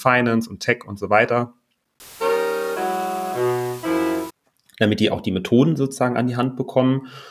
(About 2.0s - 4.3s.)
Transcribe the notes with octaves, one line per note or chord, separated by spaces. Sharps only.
G3 C#4 D#4 A#4
F#3 G#3 E4 F#4
B2
F#2 F3 E4